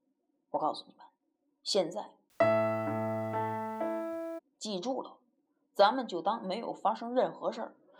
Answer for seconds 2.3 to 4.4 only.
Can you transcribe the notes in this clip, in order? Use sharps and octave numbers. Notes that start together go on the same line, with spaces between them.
A2 E5
A2
A3
E4